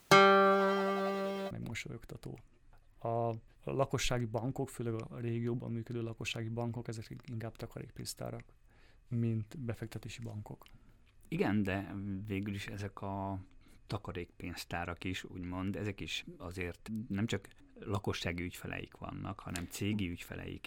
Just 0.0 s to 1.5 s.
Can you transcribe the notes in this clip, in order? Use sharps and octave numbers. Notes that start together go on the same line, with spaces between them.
G3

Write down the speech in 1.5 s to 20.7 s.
megmosolyogtató. A lakossági bankok, főleg a régióban működő lakossági bankok, ezek inkább takarékpénztárak mint befektetési bankok. Igen, de végül is ezek a takarékpénztárak is, úgymond, ezek is azért nem csak lakossági ügyfeleik vannak, hanem cégi ügyfeleik